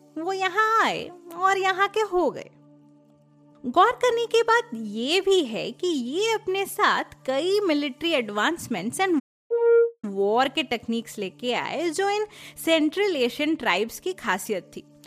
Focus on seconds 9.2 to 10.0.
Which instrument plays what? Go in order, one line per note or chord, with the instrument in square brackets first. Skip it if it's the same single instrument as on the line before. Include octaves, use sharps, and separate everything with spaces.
[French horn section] A#4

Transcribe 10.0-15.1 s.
वॉर के टेक्निक्स लेके आए जो इन सेंट्रल एशियन ट्राइब्स की खासियत थी।